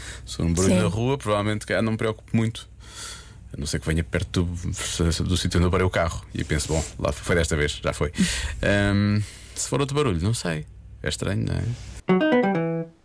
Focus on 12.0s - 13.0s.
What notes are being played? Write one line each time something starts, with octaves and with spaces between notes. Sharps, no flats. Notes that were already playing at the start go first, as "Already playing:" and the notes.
F#3
D#4
B3
G3
E3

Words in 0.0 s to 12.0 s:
Se for um barulho Sim. na rua, provavelmente cá não me preocupo muito. A não ser que venha perto do, do sítio onde eu parei o carro e penso, bom, lá foi desta vez, já foi. Ahm, se for outro barulho, não sei. É estranho, não é?